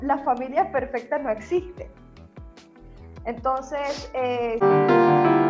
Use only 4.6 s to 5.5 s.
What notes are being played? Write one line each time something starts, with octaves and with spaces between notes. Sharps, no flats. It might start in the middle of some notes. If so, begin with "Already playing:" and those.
Already playing: D3 G3 A#3 G4
D3
A#3 F4
D3
G3 E4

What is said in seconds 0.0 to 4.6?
la familia perfecta no existe. Entonces, eh,